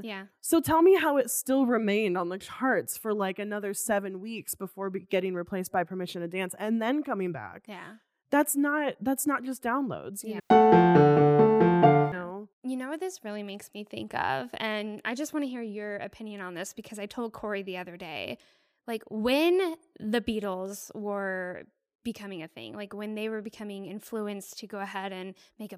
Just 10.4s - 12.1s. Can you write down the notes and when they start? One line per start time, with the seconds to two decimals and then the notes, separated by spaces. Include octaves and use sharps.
10.50 A3 F#5
10.72 F3
10.95 D3
11.17 D3
11.39 A3
11.60 F3
11.82 D3 F5